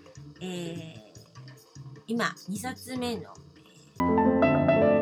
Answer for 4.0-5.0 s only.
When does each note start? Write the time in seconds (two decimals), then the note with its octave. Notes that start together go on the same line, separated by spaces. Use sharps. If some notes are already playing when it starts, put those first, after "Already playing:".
Already playing: F2 B5
4.09 A3
4.18 A5
4.25 C4
4.42 D3 E5
4.55 F2 E5
4.68 E5
4.76 A3
4.82 D5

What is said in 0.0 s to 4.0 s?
えー 今、2冊目の、